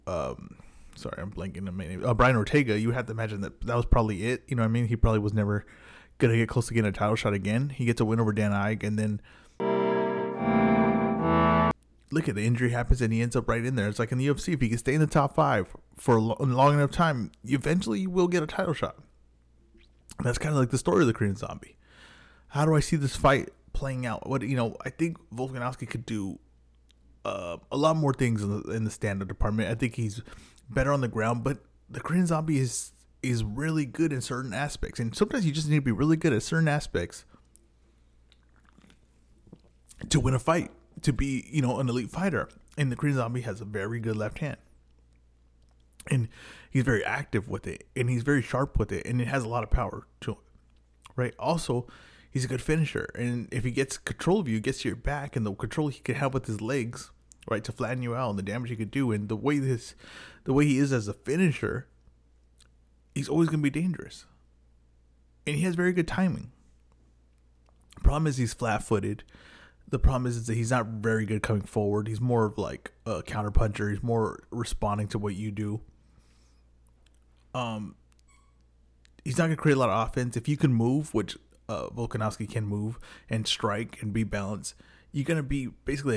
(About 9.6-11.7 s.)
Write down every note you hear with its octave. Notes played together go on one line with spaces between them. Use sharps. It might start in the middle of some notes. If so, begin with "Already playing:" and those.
Already playing: C3 G3 A#3 E4
D2 C3 E3 G3 A#3
E2 E3 A3